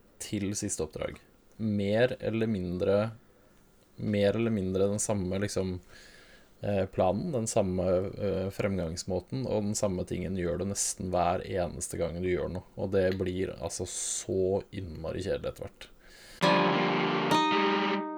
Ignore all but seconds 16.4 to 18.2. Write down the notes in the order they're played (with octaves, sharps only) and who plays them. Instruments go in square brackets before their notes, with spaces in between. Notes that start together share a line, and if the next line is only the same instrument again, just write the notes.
[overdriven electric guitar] F#2 D3 [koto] F3 G3 G#5
[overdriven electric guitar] D3 A#3
[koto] D#4 D#5
[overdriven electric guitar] G3 G#3